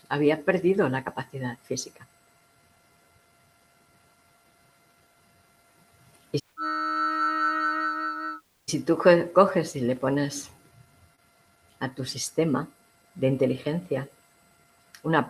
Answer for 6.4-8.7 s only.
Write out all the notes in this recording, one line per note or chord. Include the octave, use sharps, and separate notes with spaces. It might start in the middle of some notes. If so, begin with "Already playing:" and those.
D#4 E6 F#6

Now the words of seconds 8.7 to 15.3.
si tú coges y le pones a tu sistema de inteligencia una